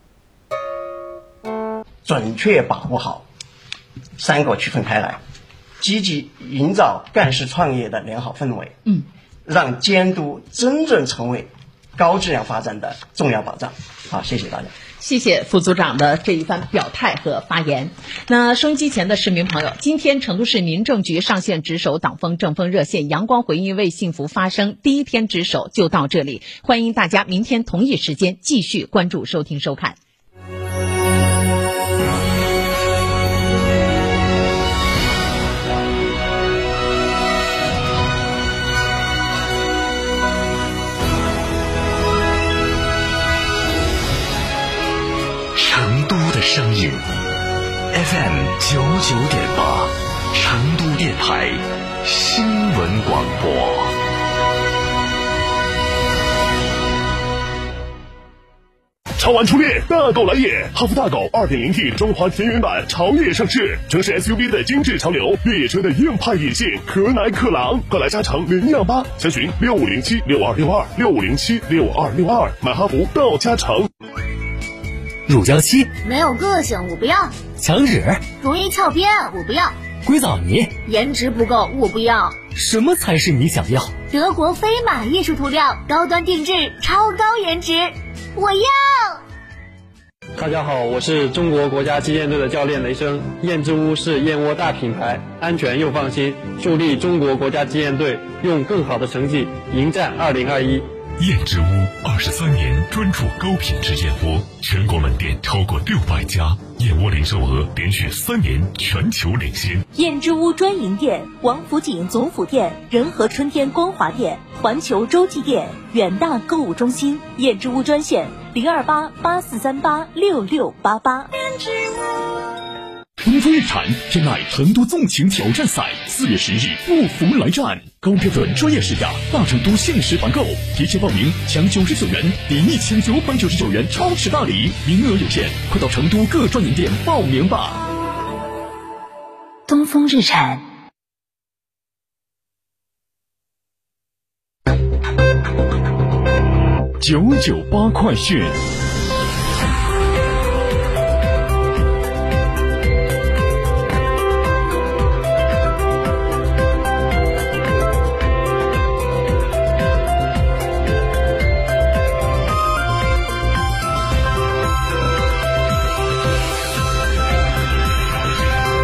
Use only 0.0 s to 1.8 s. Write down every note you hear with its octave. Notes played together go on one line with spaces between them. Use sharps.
F4 C#5 D#5
A3 F#4 C5